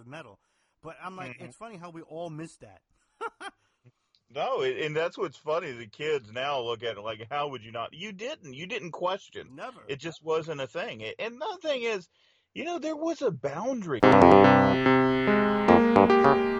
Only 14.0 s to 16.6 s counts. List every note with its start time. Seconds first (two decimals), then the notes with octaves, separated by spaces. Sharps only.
14.03 G#2 C3
14.12 G2
14.22 F2
14.32 G2
14.44 C3
14.86 C3
15.27 G#3
15.68 F2 A#3
15.96 G2
16.10 G4
16.24 C#3